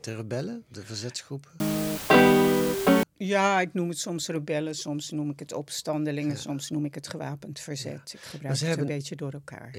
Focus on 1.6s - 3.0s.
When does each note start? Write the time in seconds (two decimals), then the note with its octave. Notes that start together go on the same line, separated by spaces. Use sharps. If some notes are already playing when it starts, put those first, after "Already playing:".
Already playing: D#3 G#3
2.10 D#3 G3 B3 G4
2.87 F#3 A3 C#4